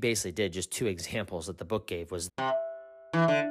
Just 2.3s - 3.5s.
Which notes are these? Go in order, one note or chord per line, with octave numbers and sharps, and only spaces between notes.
C3
E3
D3